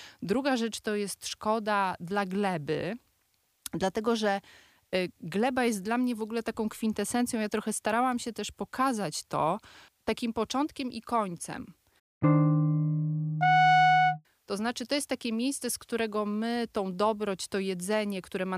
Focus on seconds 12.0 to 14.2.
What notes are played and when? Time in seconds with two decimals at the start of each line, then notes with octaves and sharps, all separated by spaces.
12.23 D#3 D4 C5
13.42 F#5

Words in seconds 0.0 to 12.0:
Druga rzecz to jest szkoda dla gleby, dlatego że y, gleba jest dla mnie w ogóle taką kwintesencją. Ja trochę starałam się też pokazać to takim początkiem i końcem.